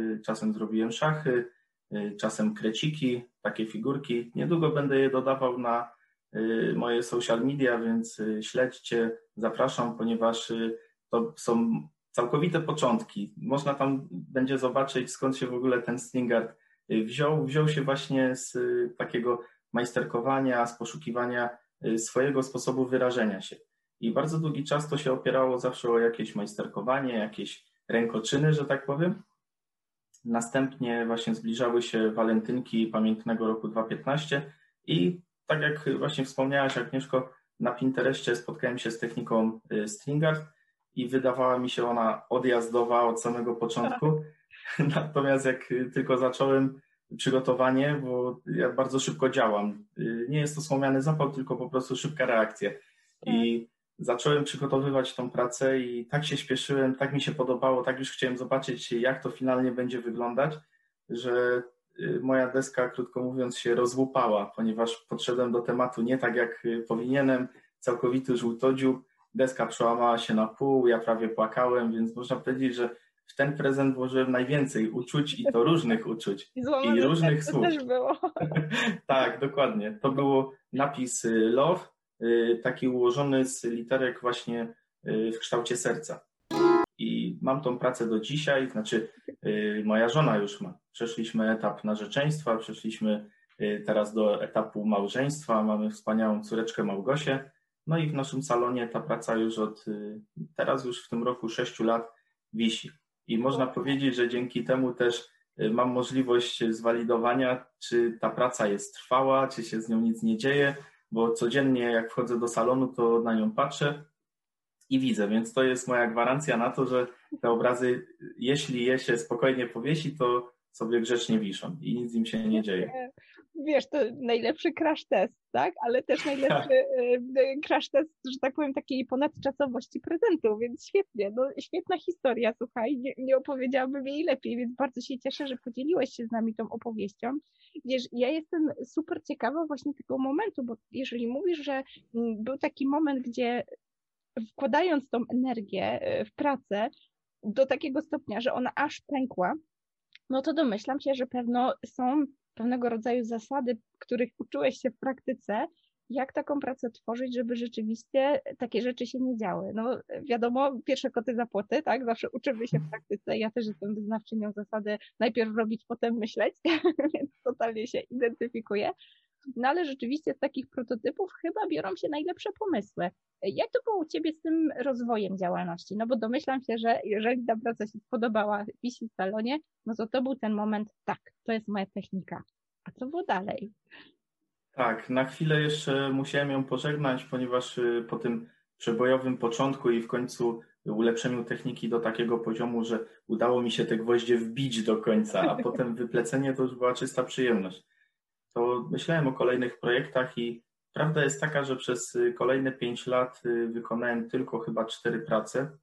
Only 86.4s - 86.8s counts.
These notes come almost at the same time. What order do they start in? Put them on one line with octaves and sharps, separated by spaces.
E4 G#4 F4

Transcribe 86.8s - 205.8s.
I mam tą pracę do dzisiaj, znaczy moja żona już ma. Przeszliśmy etap narzeczeństwa, przeszliśmy teraz do etapu małżeństwa, mamy wspaniałą córeczkę Małgosię. No i w naszym salonie ta praca już od teraz już w tym roku sześciu lat wisi. I można powiedzieć, że dzięki temu też y, mam możliwość zwalidowania, czy ta praca jest trwała, czy się z nią nic nie dzieje, bo codziennie jak wchodzę do salonu, to na nią patrzę i widzę, więc to jest moja gwarancja na to, że te obrazy, jeśli je się spokojnie powiesi, to sobie grzecznie wiszą i nic im się nie dzieje. Wiesz, to najlepszy crash test, tak? Ale też najlepszy e, crash test, że tak powiem, takiej ponadczasowości prezentu, więc świetnie, no świetna historia, słuchaj, nie, nie opowiedziałabym jej lepiej, więc bardzo się cieszę, że podzieliłeś się z nami tą opowieścią. Wiesz, ja jestem super ciekawa właśnie tego momentu, bo jeżeli mówisz, że mm, był taki moment, gdzie wkładając tą energię e, w pracę do takiego stopnia, że ona aż pękła, no to domyślam się, że pewno są pewnego rodzaju zasady, których uczyłeś się w praktyce, jak taką pracę tworzyć, żeby rzeczywiście takie rzeczy się nie działy. No wiadomo, pierwsze koty za płoty, tak? Zawsze uczymy się w praktyce. Ja też jestem wyznawczynią zasady najpierw robić, potem myśleć, więc totalnie się identyfikuję. No ale rzeczywiście z takich prototypów chyba biorą się najlepsze pomysły. Jak to było u Ciebie z tym rozwojem działalności? No bo domyślam się, że jeżeli ta praca się spodobała wisi w salonie, no to to był ten moment, tak, to jest moja technika. A co było dalej? Tak, na chwilę jeszcze musiałem ją pożegnać, ponieważ y, po tym przebojowym początku i w końcu ulepszeniu techniki do takiego poziomu, że udało mi się te gwoździe wbić do końca, a potem wyplecenie to już była czysta przyjemność. To myślałem o kolejnych projektach i Prawda jest taka, że przez y, kolejne pięć lat y, wykonałem tylko chyba cztery prace,